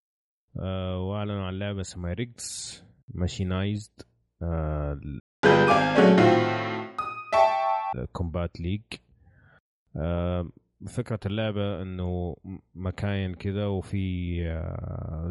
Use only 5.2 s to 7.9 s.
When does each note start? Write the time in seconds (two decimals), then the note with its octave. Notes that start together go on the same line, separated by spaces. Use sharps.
5.43 G1 G3 G#3 F4 B4 G6
5.67 G#1 F5 G#5 D6 D#7
5.95 F#3 G#3 A3 C#4 D4
6.18 A2 D#3 C4 F4 F#4
6.98 D#6
7.33 E5 G5 A5 C#6